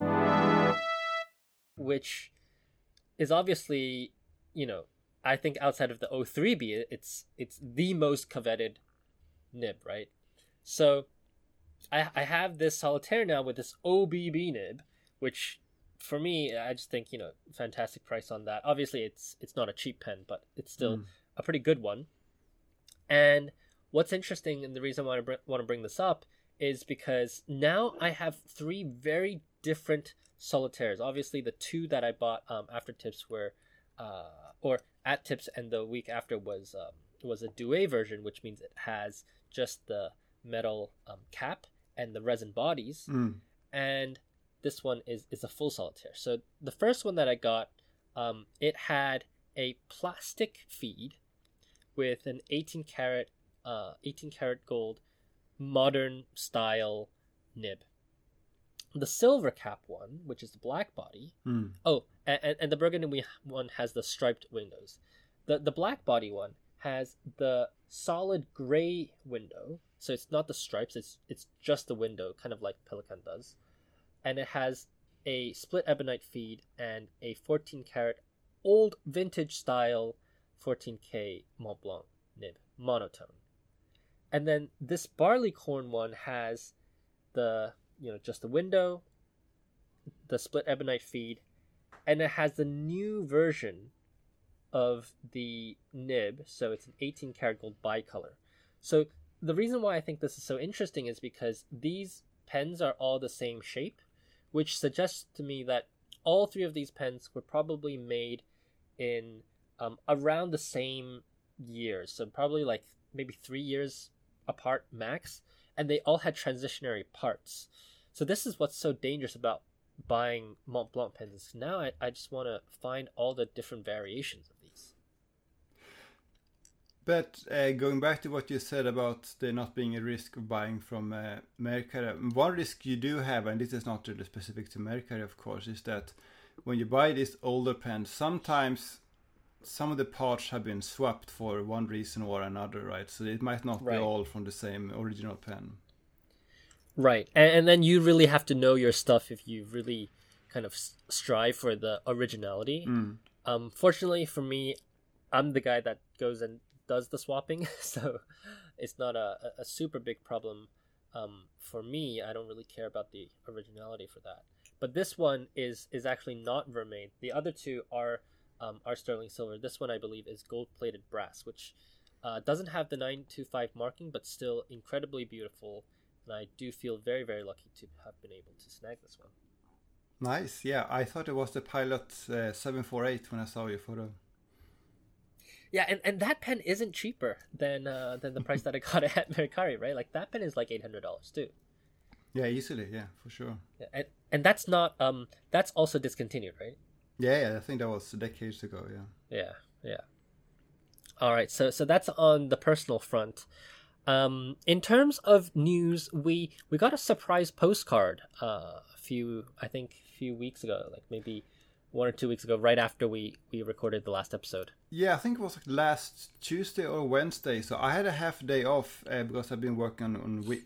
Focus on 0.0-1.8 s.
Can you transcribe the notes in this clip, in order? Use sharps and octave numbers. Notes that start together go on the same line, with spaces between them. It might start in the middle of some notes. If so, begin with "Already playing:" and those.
Already playing: G2 E3 G#3 B3 D4
E5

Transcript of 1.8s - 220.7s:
which is obviously, you know, I think outside of the O3B, it's it's the most coveted nib, right? So I I have this solitaire now with this OBB nib, which for me, I just think you know, fantastic price on that. Obviously, it's it's not a cheap pen, but it's still Mm. a pretty good one. And what's interesting, and the reason why I br- want to bring this up is because now I have three very different solitaires. Obviously, the two that I bought um, after Tips were, uh, or at Tips, and the week after was um, was a duet version, which means it has just the metal um, cap and the resin bodies Mm. and this one is is a full solitaire. So the first one that I got, um, it had a plastic feed with an 18 karat, uh, 18 karat gold, modern style nib. The silver cap one, which is the black body. Mm. Oh, and, and the burgundy one has the striped windows. The the black body one has the solid gray window, so it's not the stripes. It's it's just the window, kind of like Pelikan does, and it has a split ebonite feed and a 14 karat old vintage style 14k Mont Blanc nib monotone. And then this barley corn one has the you know just the window, the split ebonite feed, and it has the new version of the nib, so it's an 18 karat gold bicolor. So the reason why I think this is so interesting is because these pens are all the same shape, which suggests to me that all three of these pens were probably made in um, around the same years, so probably like maybe three years apart max, and they all had transitionary parts. So this is what's so dangerous about buying Mont Blanc pens. Now I, I just want to find all the different variations of these. But uh, going back to what you said about there not being a risk of buying from uh, one risk you do have, and this is not really specific to Mercari, of course, is that when you buy these older pens, sometimes some of the parts have been swapped for one reason or another, right? So it might not right. be all from the same original pen. Right, and, and, then you really have to know your stuff if you really kind of strive for the originality. Mm. Um, fortunately for me, I'm the guy that goes and does the swapping, so it's not a, a super big problem um, for me. I don't really care about the originality for that. But this one is is actually not vermeil. The other two are um, are sterling silver. This one I believe is gold plated brass, which uh, doesn't have the 925 marking, but still incredibly beautiful. And I do feel very very lucky to have been able to snag this one. Nice, yeah. I thought it was the Pilot uh, 748 when I saw your photo. Yeah, and, and that pen isn't cheaper than uh, than the price that I got it at Mercari, right? Like that pen is like eight hundred dollars too. Yeah, easily, yeah, for sure. Yeah, and and that's not um that's also discontinued, right? Yeah, yeah, I think that was decades ago. Yeah. Yeah, yeah. All right, so so that's on the personal front. Um, in terms of news, we we got a surprise postcard uh, a few, I think, a few weeks ago, like maybe one or two weeks ago, right after we we recorded the last episode. Yeah, I think it was like last Tuesday or Wednesday. So I had a half day off uh, because I've been working on on, week-